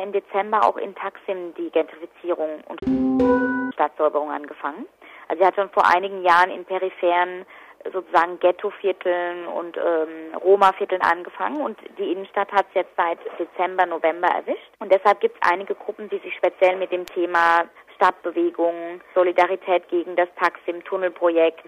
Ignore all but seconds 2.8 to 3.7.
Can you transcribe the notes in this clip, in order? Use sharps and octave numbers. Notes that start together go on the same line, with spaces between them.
C4 G4
B4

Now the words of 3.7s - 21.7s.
Stadtsäuberung angefangen. Also sie hat schon vor einigen Jahren in peripheren sozusagen Ghettovierteln und ähm, Roma-Vierteln angefangen und die Innenstadt hat es jetzt seit Dezember, November erwischt. Und deshalb gibt es einige Gruppen, die sich speziell mit dem Thema Stadtbewegung, Solidarität gegen das Taksim-Tunnelprojekt,